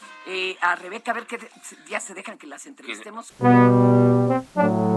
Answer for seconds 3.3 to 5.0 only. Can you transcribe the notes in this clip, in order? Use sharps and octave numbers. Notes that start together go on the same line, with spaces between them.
B2 G3 B3
C4
A2 F#3 D4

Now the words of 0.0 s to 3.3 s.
eh, a Rebeca, a ver qué día se dejan que las entrevistemos